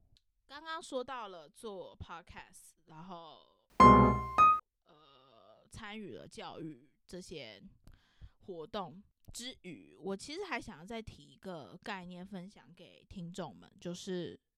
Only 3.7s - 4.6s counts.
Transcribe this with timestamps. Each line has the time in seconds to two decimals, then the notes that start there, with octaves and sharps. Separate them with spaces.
3.80 C2 B2 G#3 C6
4.38 D#6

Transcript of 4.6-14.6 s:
呃参与了教育这些活动。之余，我其实还想要再提一个概念分享给听众们，就是